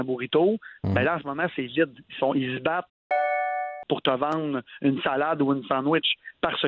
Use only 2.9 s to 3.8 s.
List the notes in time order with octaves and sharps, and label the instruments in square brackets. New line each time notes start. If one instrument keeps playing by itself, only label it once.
[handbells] D5 F#5